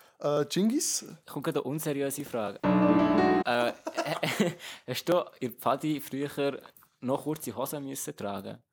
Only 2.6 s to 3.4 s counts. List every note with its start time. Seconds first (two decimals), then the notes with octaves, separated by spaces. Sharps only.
2.63 B1 D4
2.82 D4
2.88 A2
2.99 E4
3.12 G#3
3.18 F#4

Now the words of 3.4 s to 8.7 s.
Äh, hast du in Pfadi früher noch kurze Hosen müssen tragen?